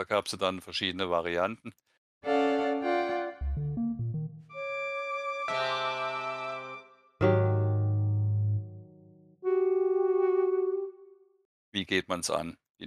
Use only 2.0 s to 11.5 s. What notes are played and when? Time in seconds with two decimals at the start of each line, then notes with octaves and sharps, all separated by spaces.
2.24 C#4 A4 D5 F5 F#5
2.83 F4 D5 F#5 G5
3.41 C#2
3.57 D3
3.77 A#3
3.99 A#2
4.14 D#3
4.54 C#5 D6
5.48 C3 G#3 C4 E5 A5
7.21 G#2 D#3 F#3 G4
9.43 F#4 G4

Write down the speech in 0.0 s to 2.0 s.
gab es dann verschiedene Varianten.